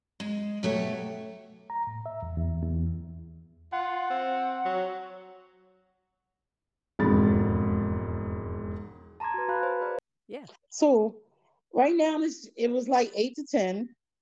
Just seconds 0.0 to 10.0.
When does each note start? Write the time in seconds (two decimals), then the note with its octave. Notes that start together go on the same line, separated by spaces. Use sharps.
0.20 G#3
0.63 B2 F#3 A3 G4 C#5 E5
1.70 A#5
1.87 A2
2.06 E5
2.23 E2
2.37 E2
2.63 E2
3.72 F4 F#5
4.10 C4
4.65 F#3
6.99 E1 F2 G#2 B5 A6
9.20 A5 A#5 C6 D6 G#6
9.34 F#4 B4
9.48 F#4 F5 A5 B5 F#6
9.63 B4 C5
9.80 G#4 B4 D5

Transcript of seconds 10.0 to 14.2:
Yeah. So right now it's it was like eight to ten,